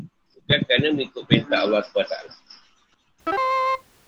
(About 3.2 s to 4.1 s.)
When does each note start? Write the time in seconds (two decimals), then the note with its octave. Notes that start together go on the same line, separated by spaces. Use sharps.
3.27 E4
3.32 G4
3.37 C5